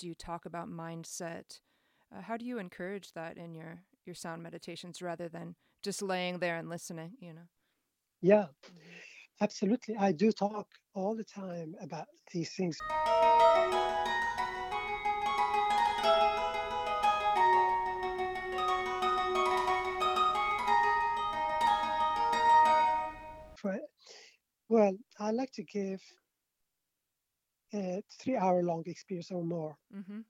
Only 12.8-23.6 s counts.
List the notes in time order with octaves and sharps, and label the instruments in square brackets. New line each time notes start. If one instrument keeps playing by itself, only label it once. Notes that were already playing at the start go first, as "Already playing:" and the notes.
Already playing: [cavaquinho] D#5
D#4
A#4 E5
D#4
D#5 E5
F#4
B4 G#5
B4
B4 A#5
B4
F#4 B5
B4
G#4 C#6
G#4
G#4
G#4 C#6
G#4 B5
G#4
B4 G#5
A#5
G#4 G#5
F#5
G#4 E5
G#4
B4
G#4
B4
D#5
D#5 G#5
G#4
F#4 A#5
C#5
C#5
F#4
F#4
F#4
F#4
C#5
D#6
F#4 C#6
B4
F#4 D#6
F#4
D#5 C#6
B5
F#4
B5
F#4 C#6
F#4
D#5 D#6
D#5 D#6
G#4 C#6
G#4
B5
G#4 A#5
G#4
G#4
D#5
D#4
D#4
A#5
D#5 G#5
D#4
D#5
A#4
D#4 A#5
D#5
D#4 F#5